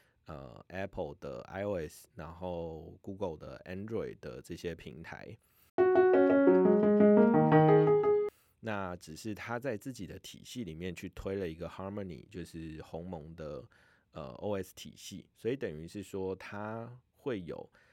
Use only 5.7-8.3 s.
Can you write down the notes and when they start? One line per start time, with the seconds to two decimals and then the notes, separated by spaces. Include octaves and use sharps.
5.78 F#4
5.95 F#4
6.13 C#4
6.30 C#4
6.47 F#3
6.65 G#3
6.83 G#3
7.00 G#3
7.17 A#3
7.34 D#3
7.52 D#3
7.68 G#4
7.87 G#4
8.03 G#4